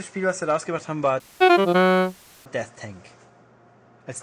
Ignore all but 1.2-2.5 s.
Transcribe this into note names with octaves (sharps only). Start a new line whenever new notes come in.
F#4
F4
G3
F3
F#3